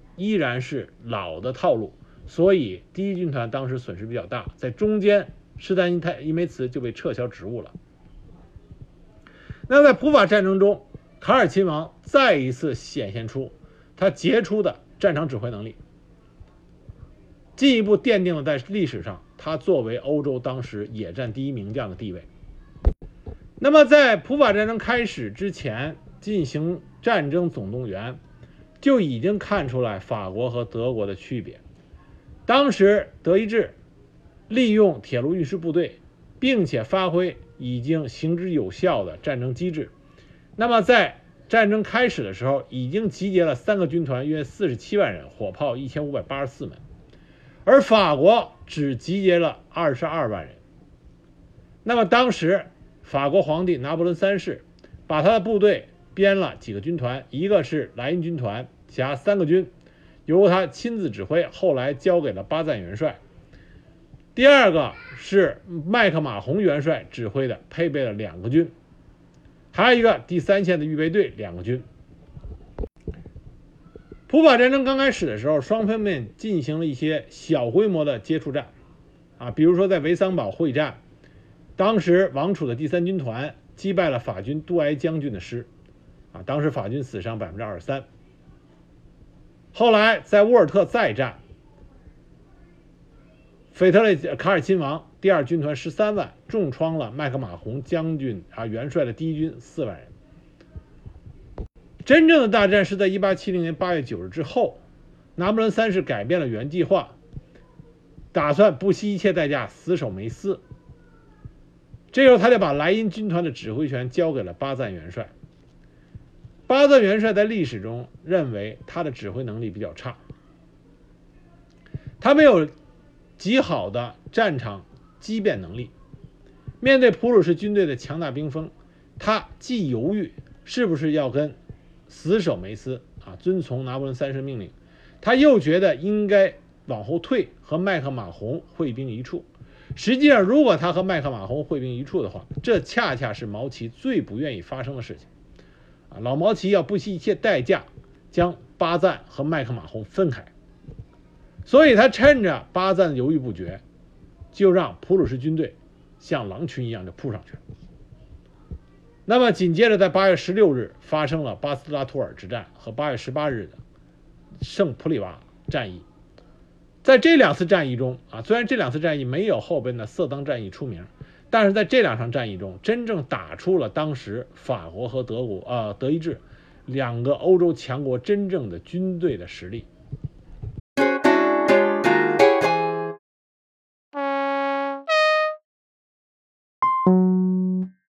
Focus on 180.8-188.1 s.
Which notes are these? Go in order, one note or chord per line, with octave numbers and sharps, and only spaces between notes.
C#4 F#4 G#4 C5
G#3 C#4 D4 E4 F#4
G#3 D4 F4 G4 C#5
D#3 G#3 A#3 F4 F#4
E4 G4 G#4 C#5 F#5 G5
E3 G#4 C5 C#5 G#5
C#4
D#5
C6
F#3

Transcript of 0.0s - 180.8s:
依然是老的套路。所以，第一军团当时损失比较大，在中间，施泰因泰伊梅茨就被撤销职务了。那在普法战争中，卡尔亲王再一次显现出他杰出的战场指挥能力，进一步奠定了在历史上他作为欧洲当时野战第一名将的地位。那么，在普法战争开始之前进行战争总动员，就已经看出来法国和德国的区别。当时德意志利用铁路运输部队，并且发挥已经行之有效的战争机制。那么在战争开始的时候，已经集结了三个军团，约四十七万人，火炮一千五百八十四门，而法国只集结了二十二万人。那么当时法国皇帝拿破仑三世把他的部队编了几个军团，一个是莱茵军团，辖三个军。由他亲自指挥，后来交给了巴赞元帅。第二个是麦克马洪元帅指挥的，配备了两个军，还有一个第三线的预备队两个军。普法战争刚开始的时候，双方面进行了一些小规模的接触战，啊，比如说在维桑堡会战，当时王储的第三军团击败了法军杜埃将军的师，啊，当时法军死伤百分之二十三。后来在沃尔特再战，腓特烈卡尔亲王第二军团十三万重创了麦克马洪将军啊元帅的第一军四万人。真正的大战是在一八七零年八月九日之后，拿破仑三世改变了原计划，打算不惜一切代价死守梅斯。这时候他就把莱茵军团的指挥权交给了巴赞元帅。巴赞元帅在历史中认为他的指挥能力比较差，他没有极好的战场机变能力。面对普鲁士军队的强大兵锋，他既犹豫是不是要跟死守梅斯啊，遵从拿破仑三世命令，他又觉得应该往后退，和麦克马洪会兵一处。实际上，如果他和麦克马洪会兵一处的话，这恰恰是毛奇最不愿意发生的事情。啊，老毛奇要不惜一切代价将巴赞和麦克马洪分开，所以他趁着巴赞犹豫不决，就让普鲁士军队像狼群一样就扑上去了。那么紧接着，在八月十六日发生了巴斯拉图尔之战和八月十八日的圣普里瓦战役。在这两次战役中，啊，虽然这两次战役没有后边的色当战役出名。但是在这两场战役中，真正打出了当时法国和德国啊德意志两个欧洲强国真正的军队的实力。